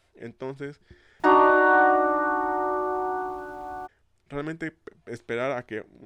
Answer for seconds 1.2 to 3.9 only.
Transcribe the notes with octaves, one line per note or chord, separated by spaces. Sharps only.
D4 D#4 F#4 A#5